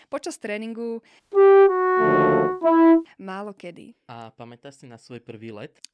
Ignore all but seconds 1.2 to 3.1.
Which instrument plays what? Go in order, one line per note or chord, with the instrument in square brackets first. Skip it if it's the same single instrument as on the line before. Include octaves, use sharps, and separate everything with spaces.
[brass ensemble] G4
F#4
D#2 D3 F3 A3
E4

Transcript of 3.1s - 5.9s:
málo kedy. A pamätáš si na svoj prvý let?